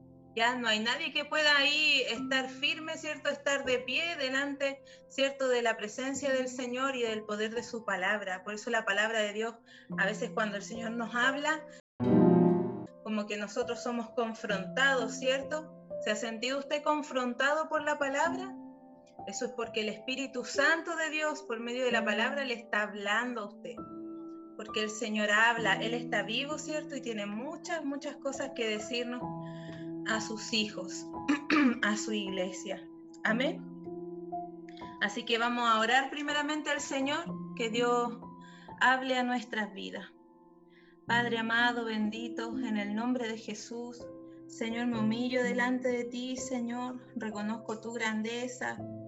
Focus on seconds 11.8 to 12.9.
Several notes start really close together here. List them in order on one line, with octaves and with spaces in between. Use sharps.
B2 G3 D#4 F3 G#3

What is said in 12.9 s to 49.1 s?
como que nosotros somos confrontados, ¿cierto? ¿Se ha sentido usted confrontado por la palabra? Eso es porque el Espíritu Santo de Dios, por medio de la palabra, le está hablando a usted. Porque el Señor habla, Él está vivo, ¿cierto? Y tiene muchas, muchas cosas que decirnos a sus hijos, a su iglesia. Amén. Así que vamos a orar primeramente al Señor, que Dios hable a nuestras vidas. Padre amado, bendito, en el nombre de Jesús, Señor, me humillo delante de ti, Señor, reconozco tu grandeza,